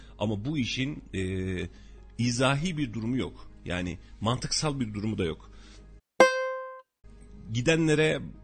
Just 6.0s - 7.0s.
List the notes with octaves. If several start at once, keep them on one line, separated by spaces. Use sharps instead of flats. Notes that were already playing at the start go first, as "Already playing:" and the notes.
C5